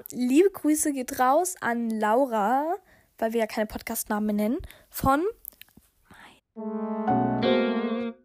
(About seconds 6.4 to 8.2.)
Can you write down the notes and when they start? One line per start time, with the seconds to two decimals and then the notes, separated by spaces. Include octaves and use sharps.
6.59 G#3 A3
7.07 B1 C#4 F#5
7.43 A#3 B3 F#4 C5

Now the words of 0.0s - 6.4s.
Liebe Grüße geht raus an Laura, weil wir ja keine Podcast-Namen nennen, von